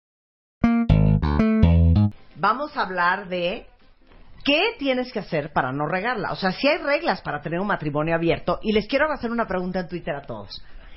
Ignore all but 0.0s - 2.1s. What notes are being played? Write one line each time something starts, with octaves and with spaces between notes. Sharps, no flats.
A#3
G#1
D2
A3
E2
G#2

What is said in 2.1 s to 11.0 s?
vamos a hablar de qué tienes que hacer para no regarla. O sea, si hay reglas para tener un matrimonio abierto y les quiero hacer una pregunta en Twitter a todos.